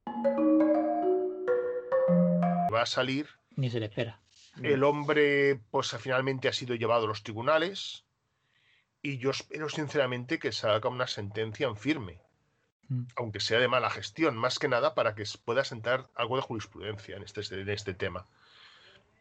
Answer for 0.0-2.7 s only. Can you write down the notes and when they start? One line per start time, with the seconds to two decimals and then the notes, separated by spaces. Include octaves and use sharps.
0.07 A#3
0.25 C#5
0.38 D#4
0.60 D5
0.75 F5
1.03 F#4
1.48 B4
1.92 C5
2.08 F3
2.43 F5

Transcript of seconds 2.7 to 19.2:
va a salir. Ni se le espera. El hombre, pues finalmente ha sido llevado a los tribunales. Y yo espero sinceramente que salga una sentencia en firme. Aunque sea de mala gestión, más que nada para que pueda sentar algo de jurisprudencia en este, en este tema.